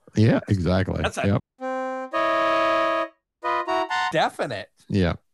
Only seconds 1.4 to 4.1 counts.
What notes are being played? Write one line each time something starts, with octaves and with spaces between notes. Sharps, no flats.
C4
E4 C#5 D#5
F4 B4 D#5
E4 F#4 A#5
F#5 A5 A#5 C6